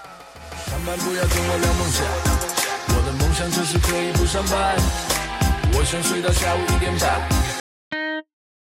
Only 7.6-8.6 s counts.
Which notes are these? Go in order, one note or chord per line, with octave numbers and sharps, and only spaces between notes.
D#4